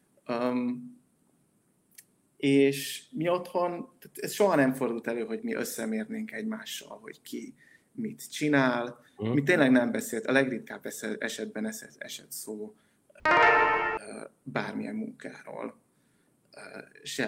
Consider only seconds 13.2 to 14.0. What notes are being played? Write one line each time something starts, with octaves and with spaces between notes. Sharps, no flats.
D#4
F4
A#4
A4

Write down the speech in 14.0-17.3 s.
bármilyen munkáról. Se